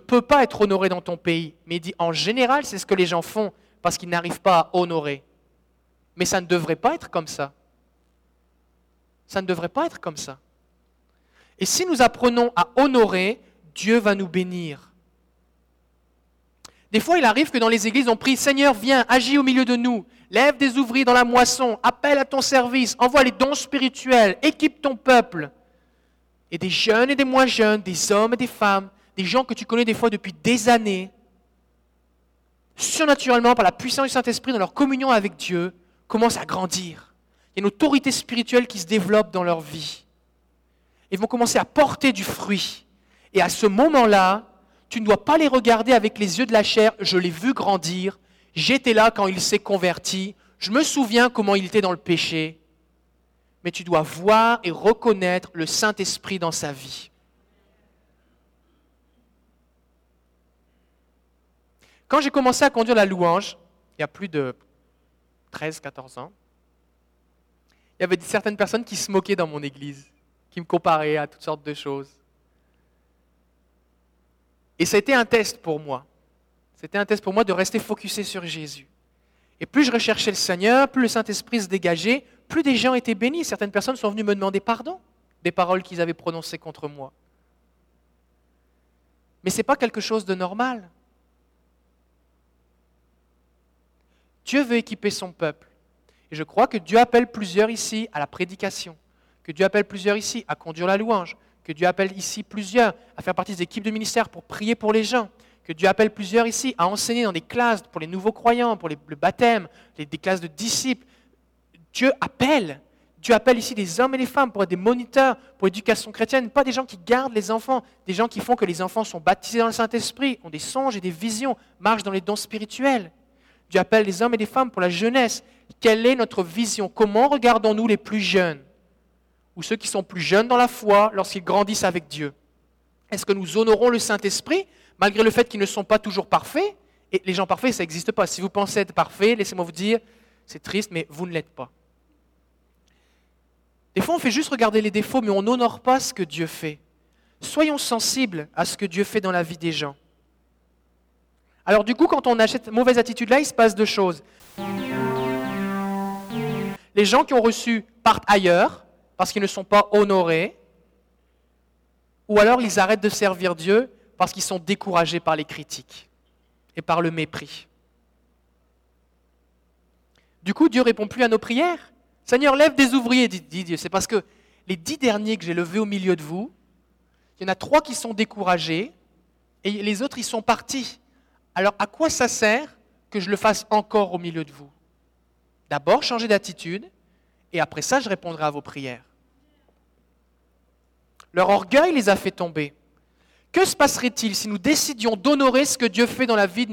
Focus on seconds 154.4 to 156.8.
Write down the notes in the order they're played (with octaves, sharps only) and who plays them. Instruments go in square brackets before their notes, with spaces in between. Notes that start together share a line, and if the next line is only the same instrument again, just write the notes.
[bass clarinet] A#2 [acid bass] G3
[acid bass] C4
[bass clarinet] C3 [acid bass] G3
[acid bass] A#3
C4
G3
[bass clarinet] D3 [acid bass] A#3
[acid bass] G3